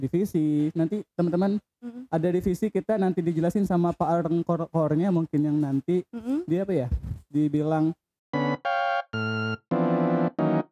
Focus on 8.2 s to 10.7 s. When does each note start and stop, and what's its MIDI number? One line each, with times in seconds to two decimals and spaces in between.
8.34 8.55 50
8.34 8.55 59
8.34 8.55 61
8.34 8.55 83
8.65 9.00 73
8.65 9.00 77
8.65 9.00 79
9.13 9.54 45
9.13 9.54 89
9.71 10.28 52
9.71 10.28 53
9.71 10.28 59
9.71 10.28 60
9.71 10.28 62
10.39 10.61 51
10.39 10.61 52
10.39 10.61 54
10.39 10.61 58
10.39 10.61 61
10.39 10.61 63